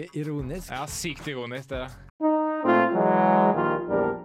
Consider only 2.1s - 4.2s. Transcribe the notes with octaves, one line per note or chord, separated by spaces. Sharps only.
D#4
A#2 A3 C4 F4
E3 F#3 G#3
A#1 A#2 D#3 G3 F4
A#1 E2 G3 D4 A#4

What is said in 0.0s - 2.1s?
ironisk. Ja, Sykt ironisk, det.